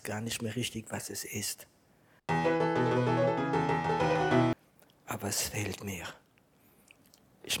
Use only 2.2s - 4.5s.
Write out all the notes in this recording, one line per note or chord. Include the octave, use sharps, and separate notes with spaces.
E2
E3 B4
E3 A4
B2 A4
A4
B2
B4
E3 A4
C#5
E3
A4
C#3 G#4
E2 A4
E2 A4
E2 A4
D#2 B4
B4
D#2
F#4
B2 E4